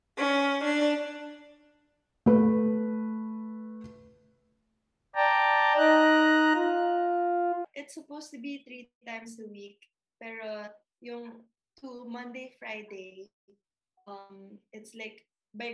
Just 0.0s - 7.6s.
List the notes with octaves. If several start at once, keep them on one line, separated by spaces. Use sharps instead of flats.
C#4
D4
A3 B4
D5 G5 A5 A#5
D#4 D#5 A#5 F#6
F4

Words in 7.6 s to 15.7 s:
it's supposed to be three times a week. Pero yung to Monday, Friday, um, it's like by